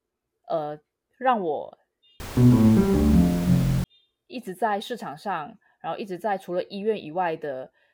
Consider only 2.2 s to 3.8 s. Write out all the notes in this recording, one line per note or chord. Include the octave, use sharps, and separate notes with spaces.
B2
A2
G3
D2
F2
F1